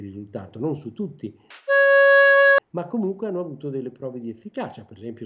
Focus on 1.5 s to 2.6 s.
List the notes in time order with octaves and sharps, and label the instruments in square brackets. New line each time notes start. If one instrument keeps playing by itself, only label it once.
[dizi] C#5